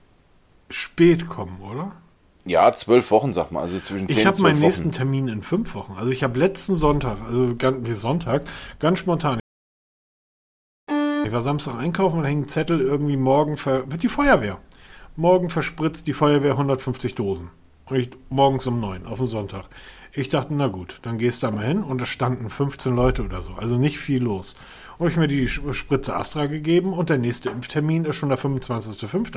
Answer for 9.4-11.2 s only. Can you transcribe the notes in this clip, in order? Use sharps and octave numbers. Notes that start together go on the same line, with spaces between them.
D4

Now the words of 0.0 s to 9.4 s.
spät kommen, oder? Ja, zwölf Wochen, sag mal. Also zwischen zehn Ich habe meinen zwölf nächsten Wochen. Termin in fünf Wochen. Also ich habe letzten Sonntag, also ganz, Sonntag, ganz spontan.